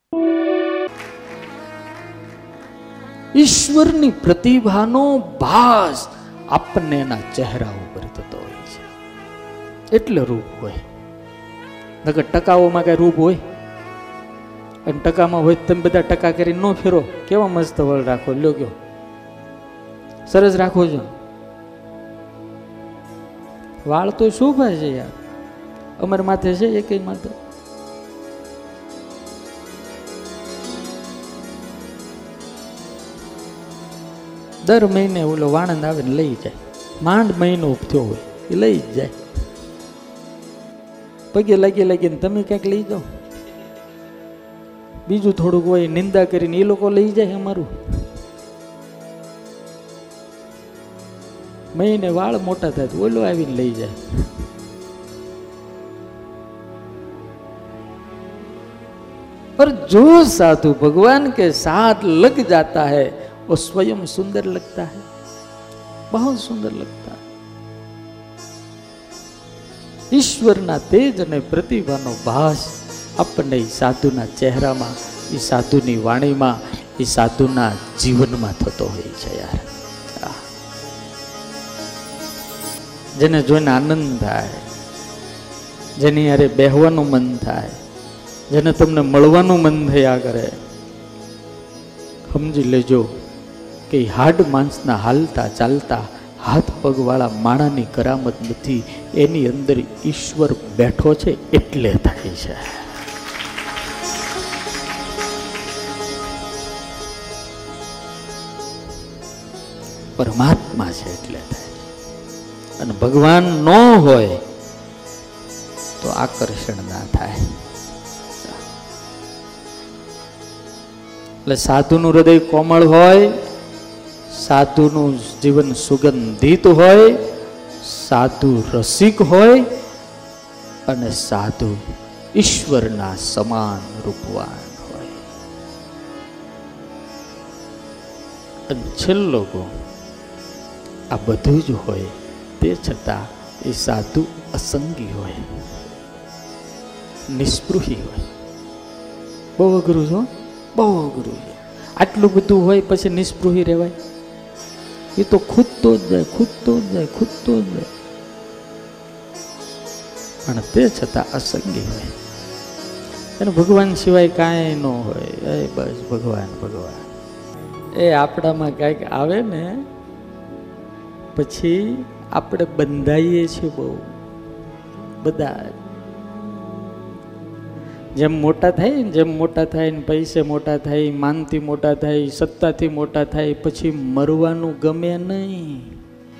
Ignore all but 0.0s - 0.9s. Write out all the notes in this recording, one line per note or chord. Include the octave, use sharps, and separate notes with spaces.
E4 F#4 D5